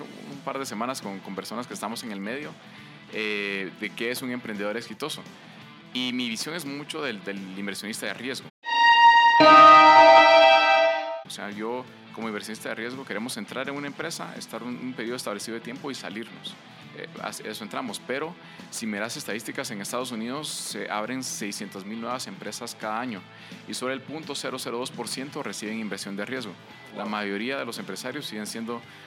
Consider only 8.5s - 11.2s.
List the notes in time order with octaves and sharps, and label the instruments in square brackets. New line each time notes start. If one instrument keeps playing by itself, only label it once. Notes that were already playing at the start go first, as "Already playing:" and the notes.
[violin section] A#5
[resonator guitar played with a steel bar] D#4 [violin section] E5 G5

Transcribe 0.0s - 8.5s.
un par de semanas con, con personas que estamos en el medio, eh, de qué es un emprendedor exitoso. Y mi visión es mucho del, del inversionista de riesgo.